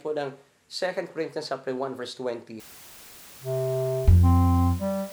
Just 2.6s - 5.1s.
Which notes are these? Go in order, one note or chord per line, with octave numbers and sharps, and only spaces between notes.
C3
F2
C4
G3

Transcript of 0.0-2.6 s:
po ng 2 Corinthians chapter 1 verse 20,